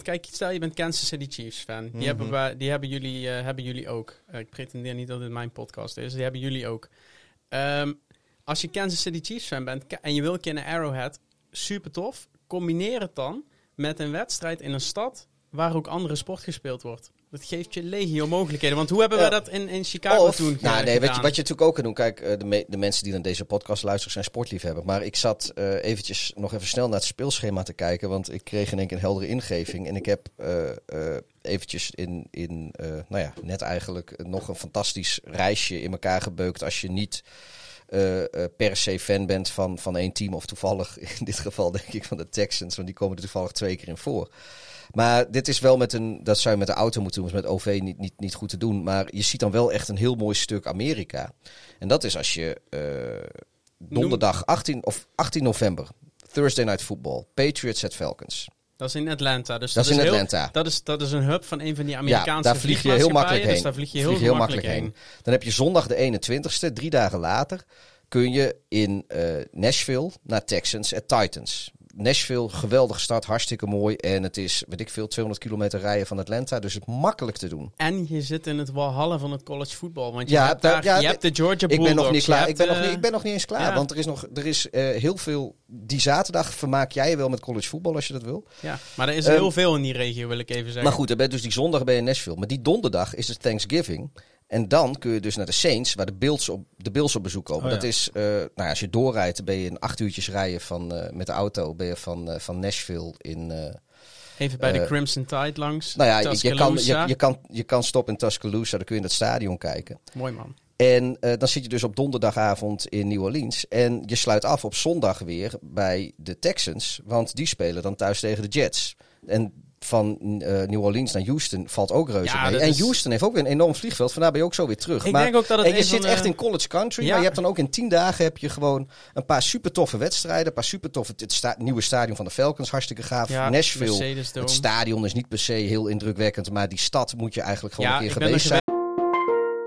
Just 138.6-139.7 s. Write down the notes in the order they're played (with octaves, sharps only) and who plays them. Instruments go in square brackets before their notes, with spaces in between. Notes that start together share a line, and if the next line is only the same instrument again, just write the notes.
[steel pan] F4
F4
C6
A#4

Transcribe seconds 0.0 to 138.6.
Kijk, stel je bent Kansas City Chiefs fan. Die, Mhm. hebben, wij- die hebben, jullie, eh, hebben jullie ook. Eh, ik pretendeer niet dat dit mijn podcast is. Die hebben jullie ook. Ehm, als je Kansas City Chiefs fan bent en je wil een keer naar Arrowhead, super tof. Combineer het dan met een wedstrijd in een stad waar ook andere sport gespeeld wordt. Dat geeft je legio mogelijkheden. Want hoe hebben Ja. we dat in, in Chicago Of, toen nou, nee, wat je, gedaan? wat je natuurlijk ook kan doen. Kijk, eh, de, me- de mensen die naar deze podcast luisteren zijn sportliefhebber. Maar ik zat eh, eventjes nog even snel naar het speelschema te kijken. Want ik kreeg in één keer een heldere ingeving. En ik heb eh, eh, eventjes in, in eh, nou ja, net eigenlijk nog een fantastisch reisje in elkaar gebeukt. Als je niet eh, eh, per se fan bent van, van één team. Of toevallig, in dit geval denk ik van de Texans, want die komen er toevallig twee keer in voor. Maar dit is wel met een, dat zou je met de auto moeten doen, is met OV niet, niet, niet goed te doen. Maar je ziet dan wel echt een heel mooi stuk Amerika. En dat is als je eh, donderdag 18, of 18 november, Thursday Night Football, Patriots at Falcons. Dat is in Atlanta. Dus Dat is in heel- Atlanta. dat, is, dat is een hub van een van die Amerikaanse ja, daar vlieg je heel makkelijk heen. Dus daar vlieg je heel, makkelijk heen. Dan heb je zondag de 21ste, drie dagen later, kun je in eh, Nashville naar Texans at Titans. Nashville, geweldige stad, hartstikke mooi. En het is, weet ik veel, 200 kilometer rijden van Atlanta. Dus het makkelijk te doen. En je zit in het walhalla van het college voetbal. Want je Ja, hebt, daar- daar, ja, je de- hebt de Georgia Ik Bulldogs. ben nog niet klaar. Ik ben nog eh, niet, ik ben nog niet eens klaar. ja. Want er is nog er is, eh, heel veel. Die zaterdag vermaak jij je wel met college voetbal als je dat wil. Ja, maar er is Ehm, heel veel in die regio, wil ik even zeggen. Maar goed, dan ben dus die zondag ben je in Nashville. Maar die donderdag is het Thanksgiving. En dan kun je dus naar de Saints, waar de Bills op, de Bills op bezoek komen. Oh, ja. Dat is, eh, nou ja, als je doorrijdt, dan ben je in acht uurtjes rijden van, eh, met de auto. Ben je van, eh, van Nashville in... Even bij de Crimson Tide langs. nou ja, je, je, kan, je, kan, je kan stoppen in Tuscaloosa, dan kun je in het stadion kijken. Mooi man. En dan zit je dus op donderdagavond in New Orleans. En je sluit af op zondag weer bij de Texans. Want die spelen dan thuis tegen de Jets. En van eh, New Orleans naar Houston valt ook reuze Ja, mee. En is- Houston heeft ook een enorm vliegveld. Vandaar ben je ook zo weer terug. Ik maar, denk ook dat het en je zit echt de- in college country. Ja. Maar je hebt dan ook in tien dagen heb je gewoon een paar super toffe wedstrijden. Een paar super toffe... Het sta- nieuwe stadion van de Falcons, hartstikke gaaf. Ja, Nashville. Het stadion is niet per se heel indrukwekkend. Maar die stad moet je eigenlijk gewoon een ik keer ben er geweest zijn.